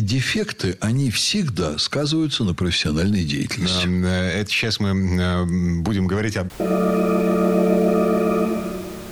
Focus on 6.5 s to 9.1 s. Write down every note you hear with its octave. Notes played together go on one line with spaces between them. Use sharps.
F#3 A3 E4 F4 D5 D#5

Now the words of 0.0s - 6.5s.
дефекты, они всегда сказываются на профессиональной деятельности. Э, это сейчас мы э, будем говорить